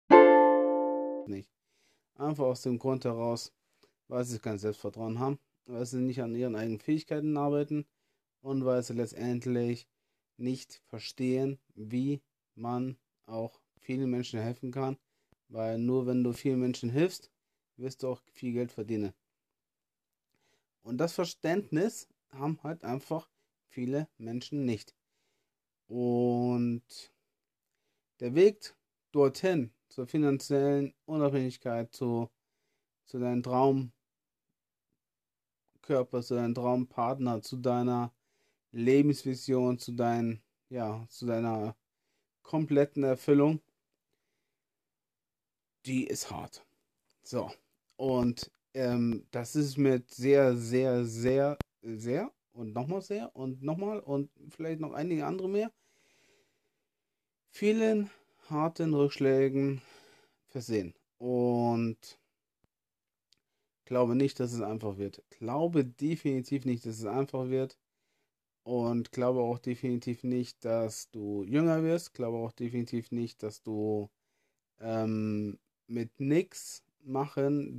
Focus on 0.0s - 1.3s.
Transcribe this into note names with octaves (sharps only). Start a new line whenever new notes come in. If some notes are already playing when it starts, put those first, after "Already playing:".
D4 F4 A4 C5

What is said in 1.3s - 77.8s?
nicht? Einfach aus dem Grund heraus, weil sie kein Selbstvertrauen haben weil sie nicht an ihren eigenen Fähigkeiten arbeiten und weil sie letztendlich nicht verstehen, wie man auch vielen Menschen helfen kann, weil nur wenn du vielen Menschen hilfst, wirst du auch viel Geld verdienen. Und das Verständnis haben halt einfach viele Menschen nicht. Und der Weg dorthin, zur finanziellen Unabhängigkeit, zu, zu deinem Traum, Körper, zu deinem Traumpartner, zu deiner Lebensvision, zu dein, ja, zu deiner kompletten Erfüllung, die ist hart. So. Und ähm, das ist mit sehr, sehr, sehr, sehr und nochmal sehr und nochmal und vielleicht noch einige andere mehr. Vielen harten Rückschlägen versehen. Und Glaube nicht, dass es einfach wird. Glaube definitiv nicht, dass es einfach wird. Und glaube auch definitiv nicht, dass du jünger wirst. Glaube auch definitiv nicht, dass du ähm, mit nichts machen